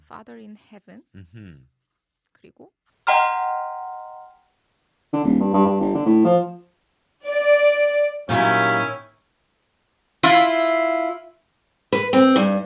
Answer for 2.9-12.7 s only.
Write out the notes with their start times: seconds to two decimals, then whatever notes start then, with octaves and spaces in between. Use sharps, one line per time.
3.07 D#5 F#5 G5 A#5 C6 F6
5.13 D3
5.24 D#1
5.40 G2
5.54 G2
5.66 G2
5.81 G1
5.94 D3
6.06 A2
6.25 F3
7.27 D5
8.29 A#2 D#3 F#3 C#4 E4 G4
10.23 E4 F4
11.93 B4
12.13 C4
12.36 G2